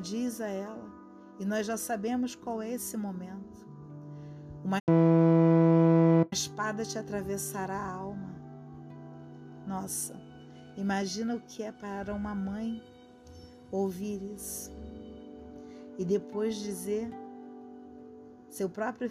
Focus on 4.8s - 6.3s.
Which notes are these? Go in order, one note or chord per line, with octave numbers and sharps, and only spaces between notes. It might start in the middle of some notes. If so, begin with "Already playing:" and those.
E3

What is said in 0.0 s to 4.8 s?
diz a ela, e nós já sabemos qual é esse momento. Uma